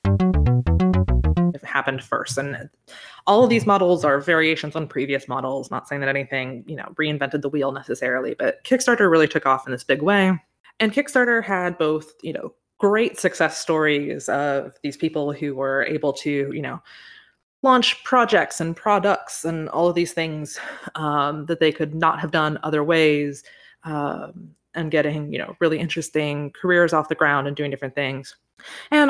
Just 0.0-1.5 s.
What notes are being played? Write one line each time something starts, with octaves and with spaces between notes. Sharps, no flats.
G2
F#3
D2
B2
E2
F#3
F#2
B1
D#2
F3